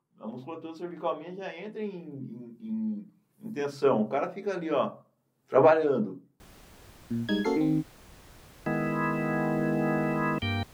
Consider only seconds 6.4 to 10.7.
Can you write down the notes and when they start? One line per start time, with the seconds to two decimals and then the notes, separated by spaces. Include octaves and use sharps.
7.11 A#2
7.29 G3 G#3 D#4 G#6
7.45 A#3 C#4 F#4 A4 F5 C7
7.56 D#3 C4
8.66 D#3 G#3 B3 E4
10.42 G2 A#3 G5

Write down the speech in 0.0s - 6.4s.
a musculatura cervical minha já entra em, em, em, em tensão. O cara fica ali, ó, trabalhando,